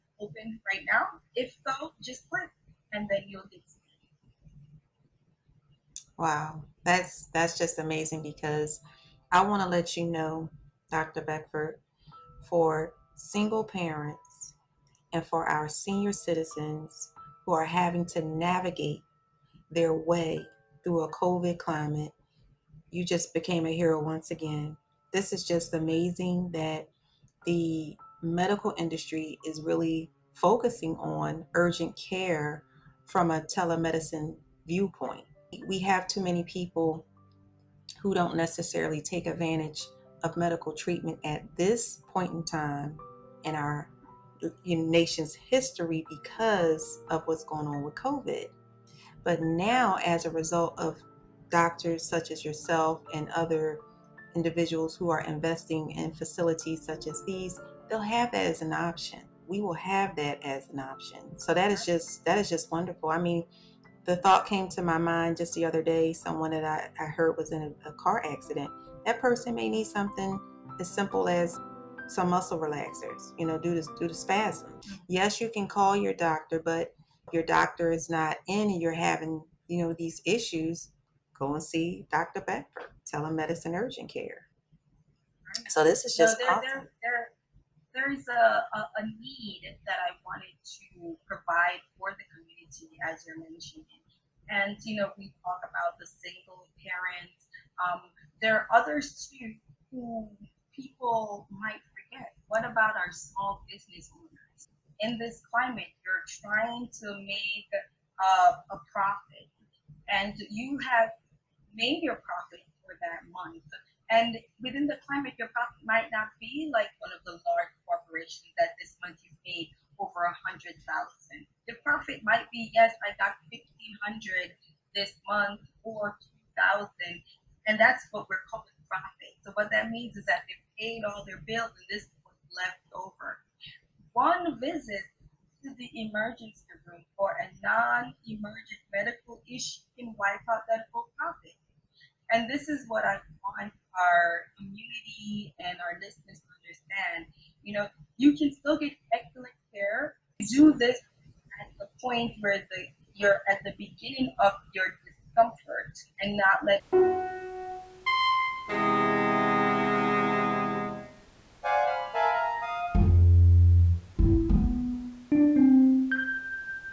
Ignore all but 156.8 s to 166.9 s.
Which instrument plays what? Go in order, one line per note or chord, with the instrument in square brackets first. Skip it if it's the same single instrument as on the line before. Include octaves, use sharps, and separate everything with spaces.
[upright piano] F#4
[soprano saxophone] C6
[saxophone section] E2 C3 G#3
[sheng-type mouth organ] C5 D5 F5 F#5 G#5
B5 F6
A#4 E5 F5 G#5 A5 B5
A#5
F5 D#6
[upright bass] F2
E4
B3
[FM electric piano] D4
C4
G6